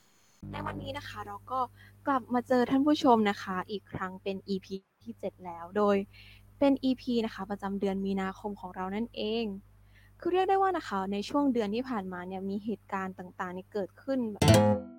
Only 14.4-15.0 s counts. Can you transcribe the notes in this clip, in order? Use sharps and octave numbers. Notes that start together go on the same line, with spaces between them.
D3
A2
G#2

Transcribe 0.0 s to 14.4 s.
ในวันนี้นะคะเราก็ กลับมาเจอท่านผู้ชมนะคะ อีกครั้งเป็น EP ที่ 7 แล้วโดย เป็น EP นะคะประจำเดือนมีนาคมของเรานั่นเอง คือเรียกได้ว่านะคะในช่วงเดือนที่ผ่านมาเนี่ยมีเหตุการณ์ต่างๆเนี่ยเกิดขึ้น